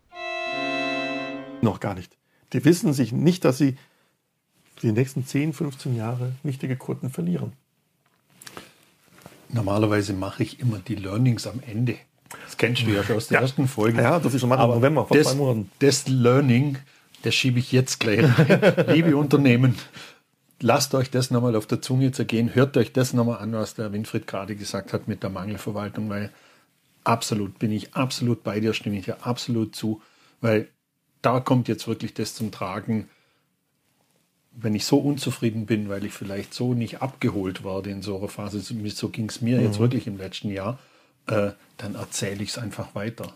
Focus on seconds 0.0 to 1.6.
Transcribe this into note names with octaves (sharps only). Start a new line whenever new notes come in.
F4 E5
C#3 C4